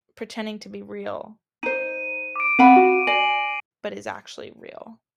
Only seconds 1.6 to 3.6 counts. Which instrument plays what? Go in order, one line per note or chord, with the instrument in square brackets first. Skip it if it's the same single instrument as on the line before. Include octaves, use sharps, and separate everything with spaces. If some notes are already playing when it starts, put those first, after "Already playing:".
[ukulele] D#4 C5 [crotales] D#7
[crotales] D6 D7
[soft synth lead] C4 [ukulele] F5 F#5 B5 [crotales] D#7
[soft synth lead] F#4
[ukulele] D5 [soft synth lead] G#5 [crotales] A#6 C7 F#7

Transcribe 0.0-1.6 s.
pretending to be real